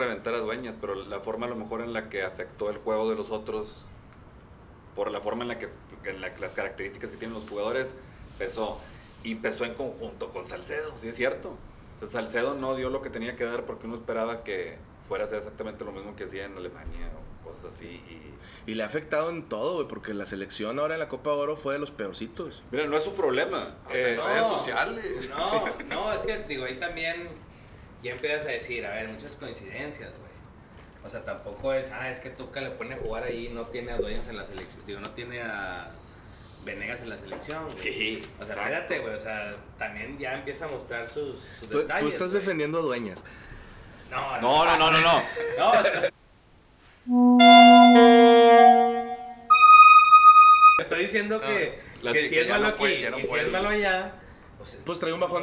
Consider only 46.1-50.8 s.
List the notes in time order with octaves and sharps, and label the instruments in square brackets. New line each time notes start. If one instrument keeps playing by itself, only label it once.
[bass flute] B3
[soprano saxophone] F5
A#3
[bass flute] F#5
[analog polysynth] D#6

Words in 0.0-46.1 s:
reventar a Dueñas, pero la forma a lo mejor en la que afectó el juego de los otros, por la forma en la que, en la- las características que tienen los jugadores, pesó. Y pesó en conjunto con Salcedo, sí es cierto. O sea, Salcedo no dio lo que tenía que dar porque uno esperaba que fuera a hacer exactamente lo mismo que hacía en Alemania o cosas así. Y Y le ha afectado en todo, güey, porque la selección ahora en la Copa de Oro fue de los peorcitos. mira, no es su problema. Eh, redes sociales. No, no, es que digo, ahí también ya empiezas a decir, a ver, muchas coincidencias, güey. O sea, tampoco es, ah, es que Tuca le pone a jugar ahí, no tiene a Dueñas en la selección, digo, no tiene a Venegas en la selección, güey. Sí, O sea, espérate, güey, o sea, también ya empieza a mostrar sus, sus Tú, detalles. tú estás güey. defendiendo a Dueñas. No, no, no, no, no, no. No, os